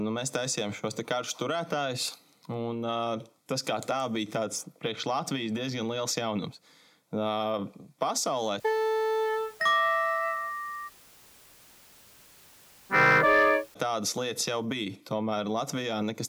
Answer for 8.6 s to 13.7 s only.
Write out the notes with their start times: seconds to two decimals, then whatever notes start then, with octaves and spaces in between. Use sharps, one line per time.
8.65 A4
9.61 E5 D6 A#6
12.92 G#2 C3 D#3 G3 B3 C4
13.23 D#4 G#4 C#5 D5